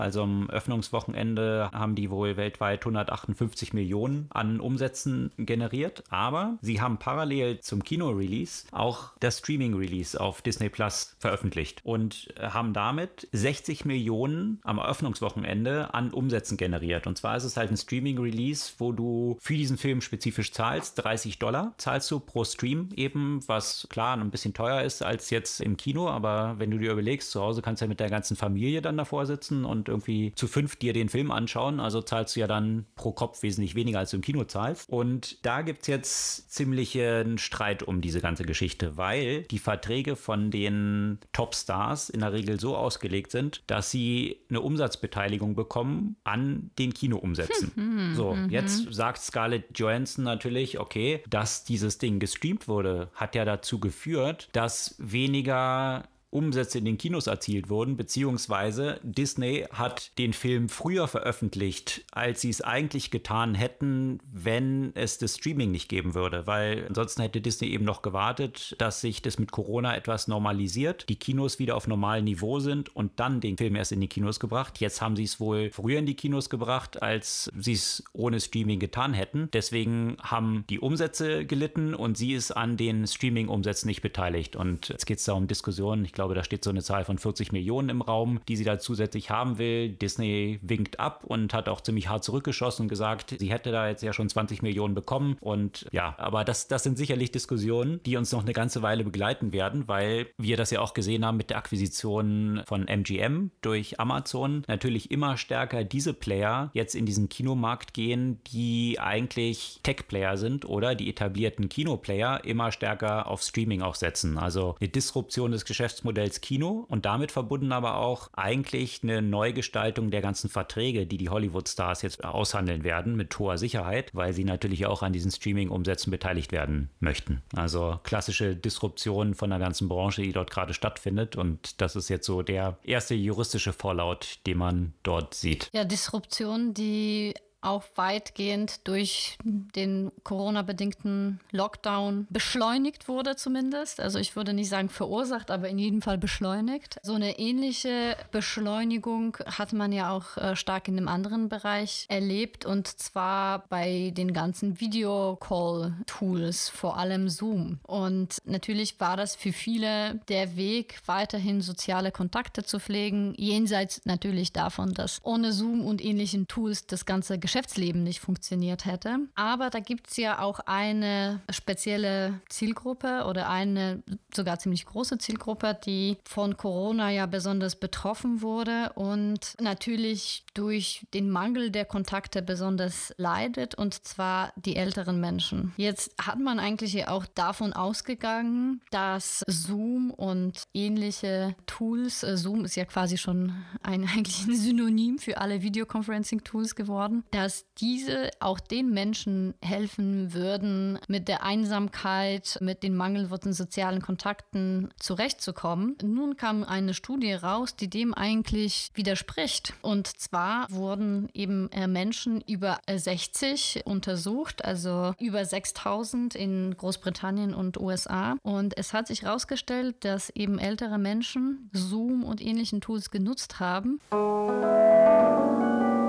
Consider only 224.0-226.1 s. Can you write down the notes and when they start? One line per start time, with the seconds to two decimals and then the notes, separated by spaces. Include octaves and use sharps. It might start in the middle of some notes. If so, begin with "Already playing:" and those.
224.12 G#3
224.48 B3
224.62 E4
224.91 E3
225.06 D4
225.19 A#2
225.37 C#4
225.60 F#5
225.80 G4